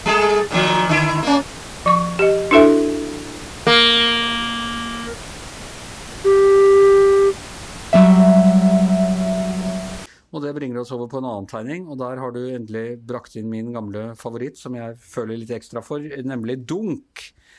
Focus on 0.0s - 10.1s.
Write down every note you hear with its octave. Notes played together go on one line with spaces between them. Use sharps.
G3 G#4 A4
A#2 D#3 F3
D3 E4
A#3 C#4
F3 C#6
G4 D#5
D4 E4 F#4 A4 E5
A#3
G4
F#3 G3 E5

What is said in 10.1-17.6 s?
Og det bringer oss over på en annen tegning, og der har du endelig brakt inn min gamle favoritt, som jeg føler litt ekstra for, nemlig dunk.